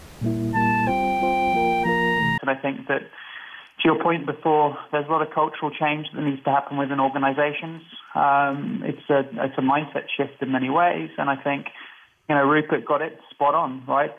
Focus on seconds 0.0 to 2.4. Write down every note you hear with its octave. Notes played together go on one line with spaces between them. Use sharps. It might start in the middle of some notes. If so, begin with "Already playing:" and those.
A#2 G3 A#3 E4
A#2 G3 A#3 E4 A5
G3 C4 F4 C5 G5
G3 C4 F4 C5
F3 A#3 F4 A#4
F3 A#3 F4 A#4 A#5
C3 E3 A3